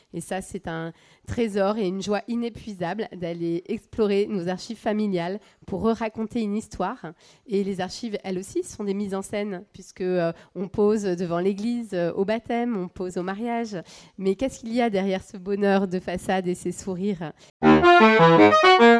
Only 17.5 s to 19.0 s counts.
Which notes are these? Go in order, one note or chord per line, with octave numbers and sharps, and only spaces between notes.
D#2
F4
A3
E3
G#2
D#5
F#4
A#3